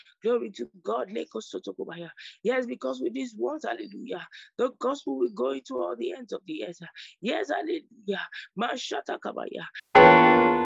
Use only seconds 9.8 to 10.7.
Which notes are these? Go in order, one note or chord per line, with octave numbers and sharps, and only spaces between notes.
E2 A#3 D4 F4 G#4 B4 C#5 G5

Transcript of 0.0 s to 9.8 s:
Glory to God. Yes, because with these words, hallelujah, the gospel will go into all the ends of the earth. Yes, hallelujah. Mashata kabaya.